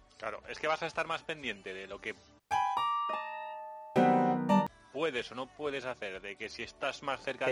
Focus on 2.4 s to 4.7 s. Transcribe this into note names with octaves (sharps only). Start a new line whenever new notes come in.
G5 G#5 B5
A#5 D6
D#5 A5
D#3 F#3 G3 B3 C4 F#5
G3 D5 A5 A#5